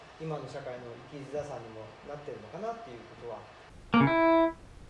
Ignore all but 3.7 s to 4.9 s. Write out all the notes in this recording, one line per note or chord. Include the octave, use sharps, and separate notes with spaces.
A#3
C#3
E4